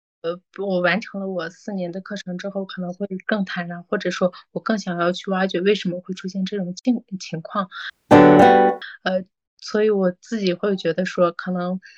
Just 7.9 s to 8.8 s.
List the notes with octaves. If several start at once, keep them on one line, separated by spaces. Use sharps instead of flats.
D3 F#3 B3 D4 G4
G3 B3 F#4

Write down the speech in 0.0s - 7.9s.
呃，我完成了我四年的课程之后，可能会更坦然，或者说我更想要去挖掘为什么会出现这种境情况，